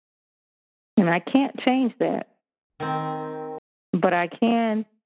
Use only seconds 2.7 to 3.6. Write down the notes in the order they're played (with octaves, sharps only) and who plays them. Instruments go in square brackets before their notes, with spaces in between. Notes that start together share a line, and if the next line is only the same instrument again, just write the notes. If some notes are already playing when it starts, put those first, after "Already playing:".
[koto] D#3 C4